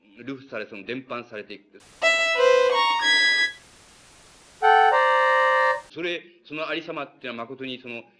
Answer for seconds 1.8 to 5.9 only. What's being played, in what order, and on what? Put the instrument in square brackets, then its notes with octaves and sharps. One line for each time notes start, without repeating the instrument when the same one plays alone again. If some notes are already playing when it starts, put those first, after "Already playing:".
[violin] E5
B4 C5
A#5 C#6
G#6 B6
[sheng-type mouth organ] A4 F#5 G5
C5 D5 A#5